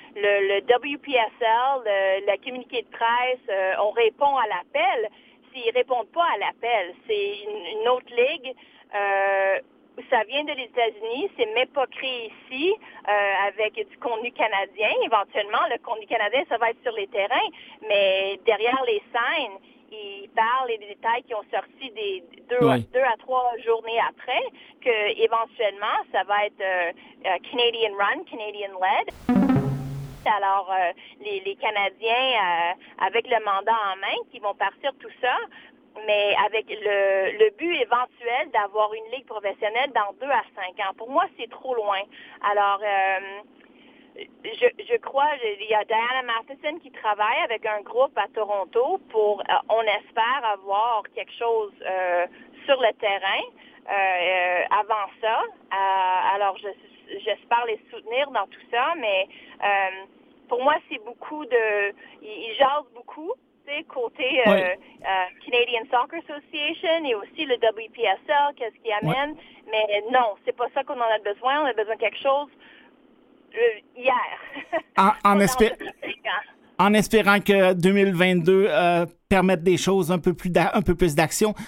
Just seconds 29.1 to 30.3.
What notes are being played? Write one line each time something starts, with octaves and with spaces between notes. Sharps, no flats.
B3
G3
C#4
C4
C#3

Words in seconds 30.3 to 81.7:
Alors euh, les, les, Canadiens avec le mandat en main qui vont partir tout ça, mais avec le, le but éventuel d'avoir une ligue professionnelle dans deux à cinq ans. Pour moi, c'est trop loin. Alors je, je crois, il y a Diana Matheson qui travaille avec un groupe à Toronto pour, euh, on espère avoir quelque chose euh, sur le terrain euh, avant ça. alors, j'espère les soutenir dans tout ça, mais pour moi, c'est beaucoup de, ils, jasent beaucoup côté Canadian Soccer Association et aussi le WPSL, qu'est-ce qui amène. Mais non, c'est pas ça qu'on en a besoin. On a besoin de quelque chose hier. En, espérant que 2022 euh, permette des choses un peu plus un peu plus d'action.